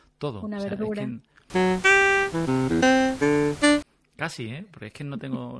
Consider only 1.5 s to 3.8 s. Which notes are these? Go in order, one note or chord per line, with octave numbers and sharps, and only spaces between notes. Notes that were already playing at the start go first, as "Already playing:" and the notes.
F#3
G4
E3
C3
E2
C4
D3
D4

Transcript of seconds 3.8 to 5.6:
casi, ¿eh? Porque es que no tengo...